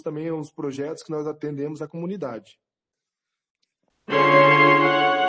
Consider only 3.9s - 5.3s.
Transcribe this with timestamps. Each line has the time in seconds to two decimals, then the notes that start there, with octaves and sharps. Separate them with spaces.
4.10 D3 C#4 F4 G#4 C#5 C6
4.80 C#5 F#5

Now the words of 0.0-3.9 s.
também uns projetos que nós atendemos a comunidade.